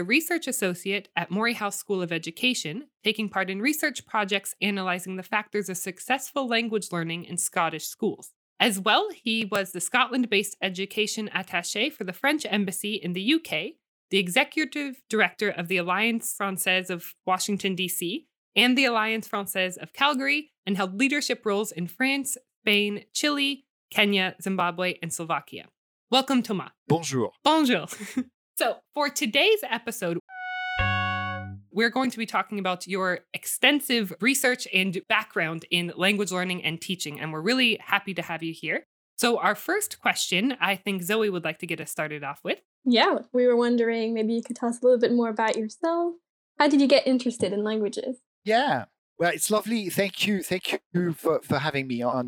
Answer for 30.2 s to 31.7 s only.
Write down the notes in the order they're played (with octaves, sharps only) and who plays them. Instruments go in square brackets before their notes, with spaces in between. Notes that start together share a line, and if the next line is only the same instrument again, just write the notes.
[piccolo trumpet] F#5
[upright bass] G2 [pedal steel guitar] C#5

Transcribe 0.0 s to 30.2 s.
research associate at Moray House School of Education, taking part in research projects analyzing the factors of successful language learning in Scottish schools. As well, he was the Scotland based education attache for the French Embassy in the UK, the executive director of the Alliance Francaise of Washington, D.C., and the Alliance Francaise of Calgary, and held leadership roles in France, Spain, Chile, Kenya, Zimbabwe, and Slovakia. Welcome, Thomas. Bonjour. Bonjour. So, for today's episode,